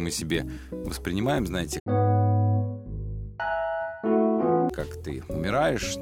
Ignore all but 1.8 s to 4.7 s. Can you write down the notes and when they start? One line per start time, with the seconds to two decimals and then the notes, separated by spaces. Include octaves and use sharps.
1.86 G#2 B3 C#5
2.86 G#1
3.40 E5 G#5 A#5 F#6
4.04 A3 E4 F#4
4.39 E3 B3 C#4 F4